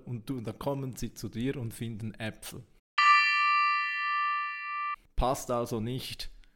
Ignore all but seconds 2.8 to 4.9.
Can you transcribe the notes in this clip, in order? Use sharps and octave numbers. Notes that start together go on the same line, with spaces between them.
D6 A6 B6 D7 F7 G7